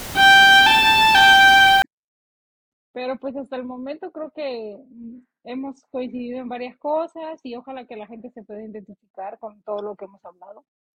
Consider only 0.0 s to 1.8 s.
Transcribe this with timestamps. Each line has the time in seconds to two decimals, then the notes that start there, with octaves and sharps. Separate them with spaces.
0.17 G5
0.67 A5
1.15 G5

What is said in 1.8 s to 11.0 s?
pero pues hasta el momento creo que hemos coincidido en varias cosas y ojalá que la gente se pueda identificar con todo lo que hemos hablado.